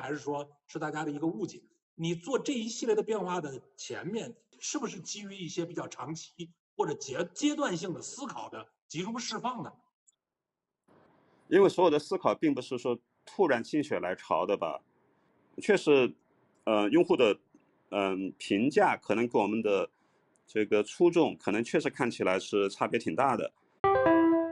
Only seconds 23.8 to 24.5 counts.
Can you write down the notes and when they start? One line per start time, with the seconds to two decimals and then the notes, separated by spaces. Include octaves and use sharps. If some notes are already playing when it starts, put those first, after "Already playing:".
23.84 G4
23.95 C5
24.06 E4